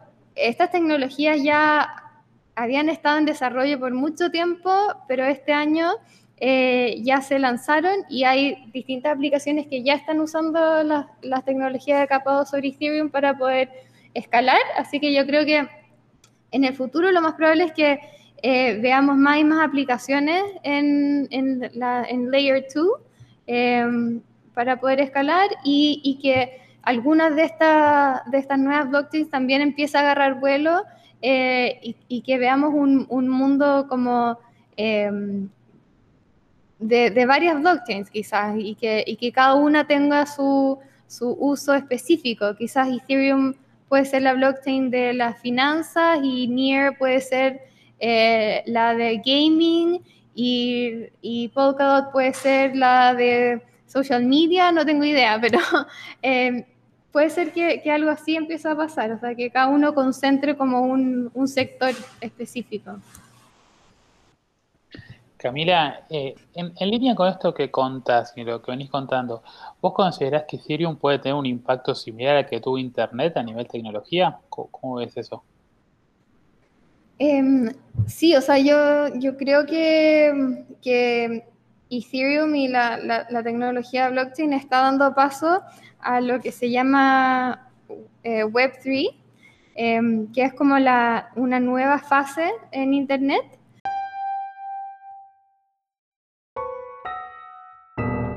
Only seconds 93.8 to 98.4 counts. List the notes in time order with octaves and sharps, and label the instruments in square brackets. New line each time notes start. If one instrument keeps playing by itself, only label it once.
[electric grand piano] G5
[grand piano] B4 C5 A5 C#6
F#5 D#6 E6 A#6
D#1 B2 A#3 D#6 B6 E7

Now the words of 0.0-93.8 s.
estas tecnologías ya habían estado en desarrollo por mucho tiempo, pero este año eh, ya se lanzaron y hay distintas aplicaciones que ya están usando las, tecnologías de capado sobre Ethereum para poder escalar, así que yo creo que en el futuro lo más probable es que eh, veamos más y más aplicaciones en, en, la, en Layer 2 em, para poder escalar y, y que algunas de, estas de estas nuevas blockchains también empiecen a agarrar vuelo eh, y, que veamos un, un mundo como eh, de, varias blockchains quizás y que, cada una tenga su, uso específico. Quizás Ethereum puede ser la blockchain de las finanzas y Near puede ser eh, la de gaming y, Polkadot puede ser la de social media, no tengo idea, pero eh, puede ser que, que, algo así empiece a pasar, o sea, que cada uno concentre como un, un sector específico. Camila, eh, en, en, línea con esto que contas y lo que venís contando, ¿vos considerás que Ethereum puede tener un impacto similar al que tuvo Internet a nivel tecnología? ¿Cómo, cómo ves eso? Eh, sí, o sea, yo, yo creo que, que Ethereum y la, tecnología blockchain está dando paso a lo que se llama eh, Web3, eh, que es como una nueva fase en Internet.